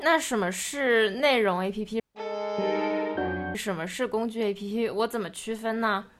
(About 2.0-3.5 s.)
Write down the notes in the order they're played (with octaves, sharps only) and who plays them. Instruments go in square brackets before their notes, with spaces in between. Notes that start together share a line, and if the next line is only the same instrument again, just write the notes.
[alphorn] G#3 [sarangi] A4
[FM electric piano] G3 [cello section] D#4 A#4
[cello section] F2 F#3 C#4 [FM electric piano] D4 F#4 G6